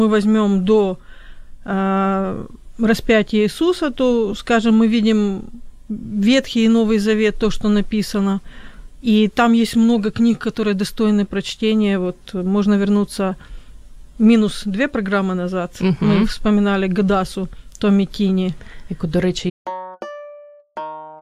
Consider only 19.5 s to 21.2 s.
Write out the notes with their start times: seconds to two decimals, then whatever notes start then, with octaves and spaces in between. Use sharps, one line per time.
19.67 F#3
20.02 D5
20.77 D#3